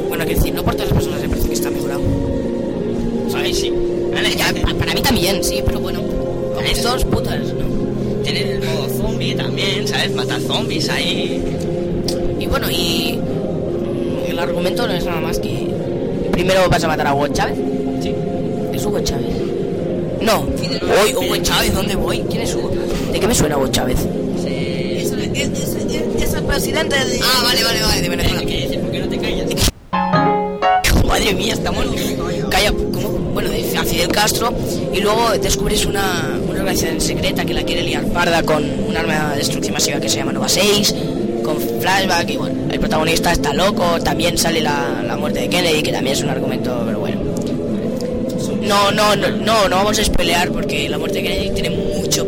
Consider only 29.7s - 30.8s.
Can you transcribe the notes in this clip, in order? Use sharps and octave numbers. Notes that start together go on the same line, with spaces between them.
F#3 G#5 A5 C6
D#2 C#4 D#5 G#5
G#4
C#5 E5 F#5 A#5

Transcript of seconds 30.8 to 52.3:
Madre mía, estamos. Calla, ¿cómo? Bueno, de a Fidel Castro. Y luego descubres una, una organización secreta que la quiere liar parda con un arma de destrucción masiva que se llama Nova 6. Con flashback. Y bueno, el protagonista está loco. También sale la, la muerte de Kennedy, que también es un argumento. No, no, no, no, no vamos a pelear porque la muerte de Kennedy tiene mucho